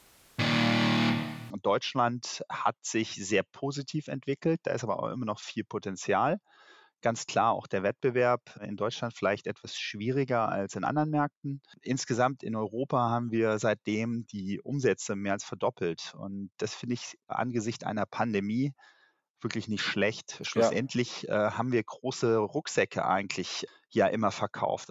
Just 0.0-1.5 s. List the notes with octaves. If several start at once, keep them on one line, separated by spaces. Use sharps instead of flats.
A#2 D#3